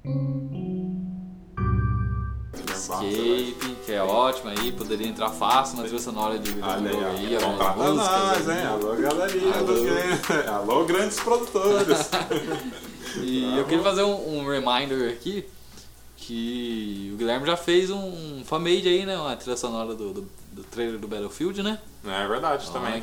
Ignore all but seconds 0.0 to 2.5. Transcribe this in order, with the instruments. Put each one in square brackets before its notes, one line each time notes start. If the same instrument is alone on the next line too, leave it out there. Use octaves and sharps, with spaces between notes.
[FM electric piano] C#3 C4 C#4
E3 F#3
C2 G2 A#2 F#3 D6 G6